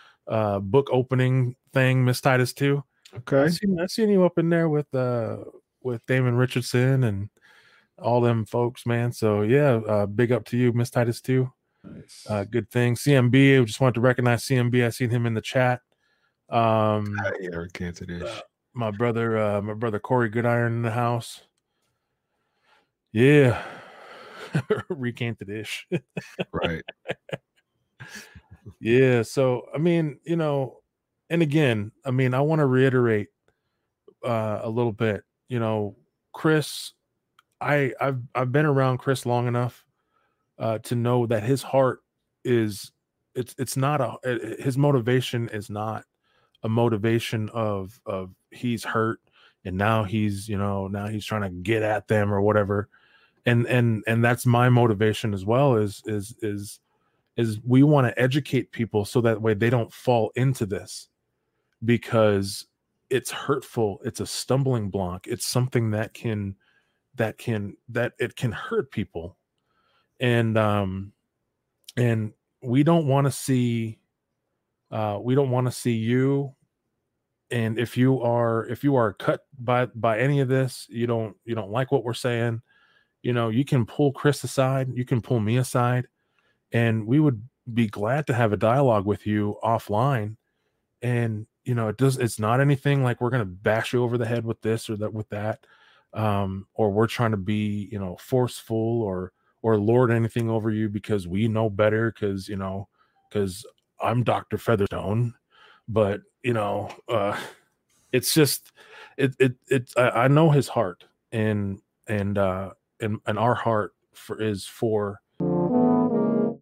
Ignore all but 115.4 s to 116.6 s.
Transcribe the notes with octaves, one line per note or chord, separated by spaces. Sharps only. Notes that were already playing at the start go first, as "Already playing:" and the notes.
Already playing: F2 D3 F3
A#1 A2 E3 A3 B3
F2 C#3 E3 G#3 A#3